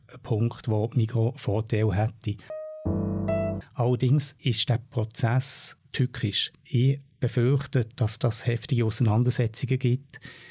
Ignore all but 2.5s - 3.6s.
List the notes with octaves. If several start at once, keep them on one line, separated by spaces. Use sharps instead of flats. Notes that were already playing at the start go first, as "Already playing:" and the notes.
Already playing: D#5
G1 G2 E3 A3
E5